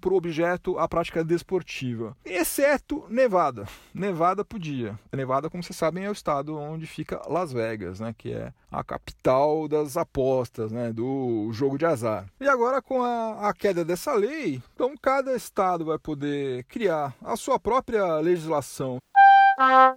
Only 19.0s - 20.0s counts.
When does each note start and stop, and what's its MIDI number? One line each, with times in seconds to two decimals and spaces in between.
19.17 19.50 79
19.59 19.87 60